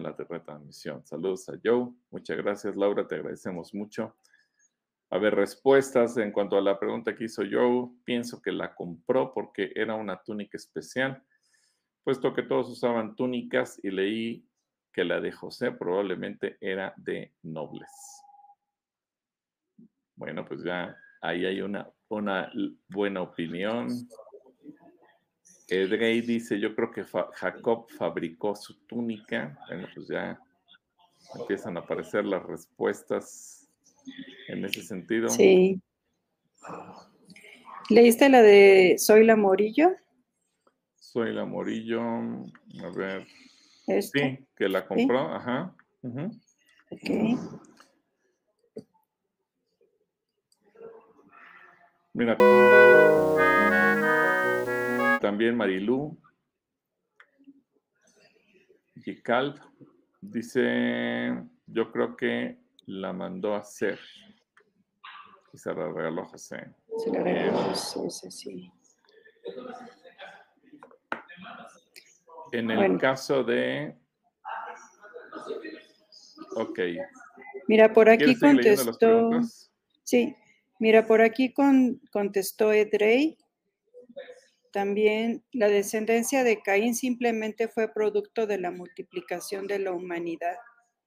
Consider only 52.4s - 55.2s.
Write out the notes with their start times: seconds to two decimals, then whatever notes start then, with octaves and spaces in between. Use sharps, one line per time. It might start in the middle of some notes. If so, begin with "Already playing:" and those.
Already playing: G#3 F#4 B4
52.51 B2
52.72 G#3
52.94 D#3
53.15 F#2
53.37 F#2 D#4 G#4
53.58 G#3
53.69 C#4 F#4
53.79 D#3
53.94 C#4
54.02 B3 D#4
54.23 F#3
54.45 B2
54.65 B2 C#4
54.87 B3
54.98 G#4 C#5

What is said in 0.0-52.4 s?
en la retransmisión. Saludos a Joe, muchas gracias Laura, te agradecemos mucho. A ver, respuestas en cuanto a la pregunta que hizo Joe, pienso que la compró porque era una túnica especial, puesto que todos usaban túnicas y leí que la de José probablemente era de nobles. Bueno, pues ya ahí hay una, una buena opinión. Edrey dice, yo creo que Fa- Jacob fabricó su túnica. Bueno, pues ya empiezan a aparecer las respuestas en ese sentido. Sí. ¿Leíste la de Soy la Morillo? Soy la Morillo. A ver. Sí, que la compró. Ajá. ujú. Ok. Mira,